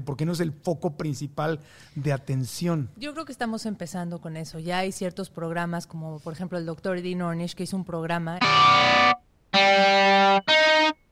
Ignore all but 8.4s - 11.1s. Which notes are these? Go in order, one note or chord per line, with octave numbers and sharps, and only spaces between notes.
B3 D5
G3
D#4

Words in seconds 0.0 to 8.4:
¿Por qué no es el foco principal de atención? Yo creo que estamos empezando con eso. Ya hay ciertos programas, como por ejemplo el doctor Dean Ornish, que hizo un programa